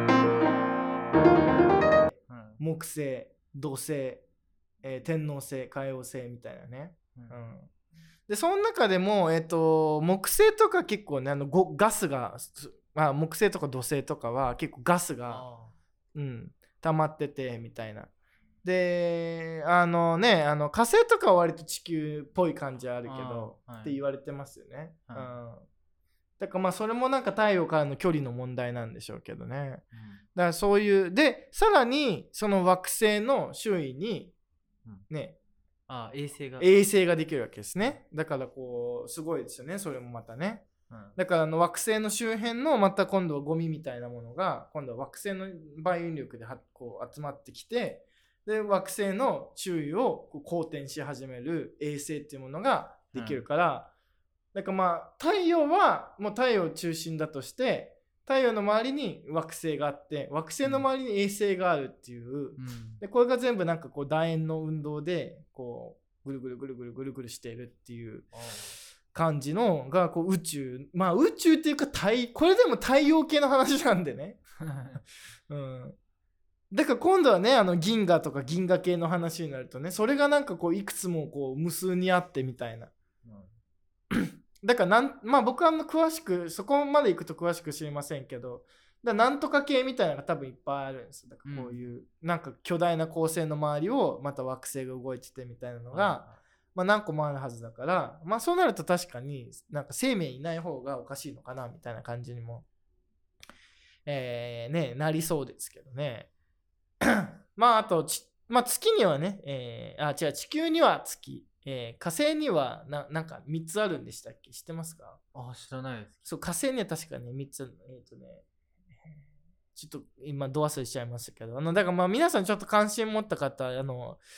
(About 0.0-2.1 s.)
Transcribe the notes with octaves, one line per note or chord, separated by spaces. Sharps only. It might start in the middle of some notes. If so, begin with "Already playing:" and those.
Already playing: A#1 A#2
C4
A#3
D#4
C4
F1 D#2 D#3 D#4
F4
D#4
C4
F4
G4
D#5
D#5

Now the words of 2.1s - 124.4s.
うん。木星土星、えー天王星海王星みたいなね。うん。うん、でその中でも、えっと木星とか結構ねあのごガスが、すまあ、木星とか土星とかは結構ガスが、あうん、溜まっててみたいな。であのねあの火星とかは割と地球っぽい感じはあるけど、はいって言われてますよね。はうん、だからまあそれもなんか太陽からの距離の問題なんでしょうけどね。だからそういうでさらにその惑星の周囲にうんね、あ衛星が衛星ができるわけですね。だからこう、すごいですよね、それもまたね。うん。だからあの惑星の周辺のまた今度はゴミみたいなものが、今度は惑星の万有力ではこう集まってきて、で、惑星の周囲をこう公転し始める衛星っていうものができるから、だからまあ、太陽はもう太陽中心だとして、太陽の周りに惑星があって、惑星の周りに衛星があるっていう、うん。でこれが全部なんかこう楕円の運動でこうぐるぐるぐるぐるぐるぐるしているっていう感じのがこう宇宙まあ宇宙っていうか太これでも太陽系の話なんでね、うん、だから今度はねあの銀河とか銀河系の話になるとねそれがなんかこういくつもこう無数にあってみたいな。だからなんまあ僕はあんま詳しくそこまで行くと詳しく知りませんけどだからなんとか系みたいなのが多分いっぱいあるんです。だからこういう、なんか巨大な恒星の周りをまた惑星が動いててみたいなのが、まあ、何個もあるはずだから、まあ、そうなると確かになんか生命いない方がおかしいのかなみたいな感じにも、えーね、なりそうですけどね。まああとち、まあ、月にはね、えーあ違う地球には月、えー火星にはななんか3つあるんでしたっけ？知ってますか？あ知らないです。そう火星には確かね3つ。えっ、とねちょっと今ど忘れしちゃいましたけど。あのだからまあ皆さんちょっと関心持った方あの